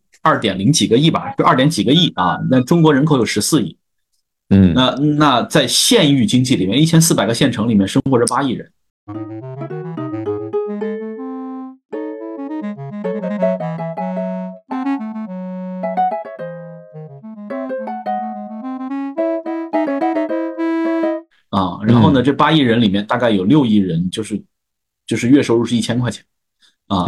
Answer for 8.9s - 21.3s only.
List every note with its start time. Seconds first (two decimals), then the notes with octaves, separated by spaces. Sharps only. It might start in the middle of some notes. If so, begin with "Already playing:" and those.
9.08 G#2
9.14 A2 D#4
9.29 A2
9.41 C3
9.56 C#3
9.61 E4
9.70 D#3 F#4
9.84 E3
9.97 C3 D#4
10.12 A2
10.26 G#2 G#4
10.39 A2
10.53 G#4
10.68 G#3
10.81 G#3 A4
11.00 A3
11.18 C4
11.93 D#4 A4 C#5
12.20 E4
12.38 C#4
12.49 D#4
12.62 G#3
12.77 C#3
12.91 G#3
13.04 F#3 A4 C#5
13.13 G#3
13.21 F#3 C5 D#5
13.30 G#3
13.38 F#3 C#5 E5
13.60 E3 D#5 F#5
13.78 E3 E5 G#5
13.97 F#3 E5 G#5
14.16 C#5 E5
14.71 C4 F#5 A5
14.85 C#4
15.00 A3
15.14 A3
15.28 F#3
15.83 E5 G#5
15.97 D#5 F#5
16.11 E5 G#5
16.25 C#5 E5
16.39 E3 C5 D#5
16.94 D#3
17.08 C#3
17.23 A3
17.36 G#3
17.50 C4 C#5 E5
17.69 C5
17.79 A3
17.87 F#5 A5
18.06 G#3 D#5 F#5
18.20 A3
18.35 G#3
18.49 A3
18.62 C4
18.79 C4
18.90 C#4
19.17 E4 C#5 E5
19.46 E4 D#5 F#5
19.73 D#4 E5 G#5
19.87 C#4 C#5 E5
20.01 E4 D#5 F#5
20.15 D#4 C#5 E5
20.29 E4 C5 D#5
20.58 E4
20.85 C#5 E5
21.03 D#5 F#5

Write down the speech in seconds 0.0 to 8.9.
二点零几个亿吧，就二点几个亿啊。那中国人口有十四亿，嗯那那在县域经济里面，一千四百个县城里面生活着八亿人